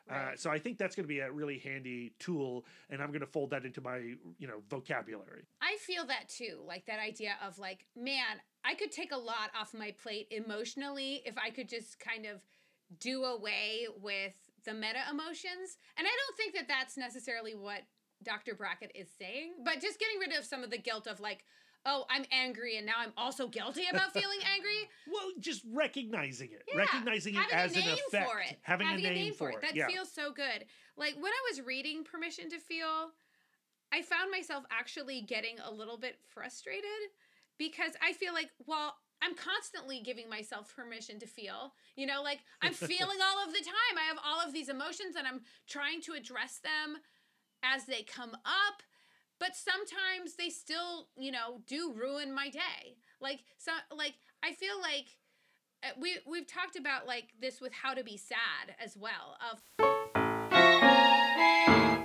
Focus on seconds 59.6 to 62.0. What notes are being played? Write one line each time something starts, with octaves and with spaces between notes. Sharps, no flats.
A4 C#5
A1
F3 F4 F#4 E5 C#6 A#6
A#3 C4 C#4 G#5 A#5
E4 G#5 C7
D#2 A2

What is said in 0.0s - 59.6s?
uh, right. so i think that's going to be a really handy tool and i'm going to fold that into my you know vocabulary I feel that too. Like that idea of like, man, I could take a lot off my plate emotionally if I could just kind of do away with the meta emotions. And I don't think that that's necessarily what Dr. Brackett is saying, but just getting rid of some of the guilt of like, oh, I'm angry and now I'm also guilty about feeling angry. well just recognizing it Yeah, recognizing it having as a name an effect for it. having, a name, for it, That yeah feels so good. Like when I was reading Permission to Feel, I found myself actually getting a little bit frustrated because I feel like, well, I'm constantly giving myself permission to feel. You know, like I'm feeling all of the time. I have all of these emotions and I'm trying to address them as they come up but sometimes they still you know do ruin my day. Like so like i feel like uh, we we've talked about like this with how to be sad as well of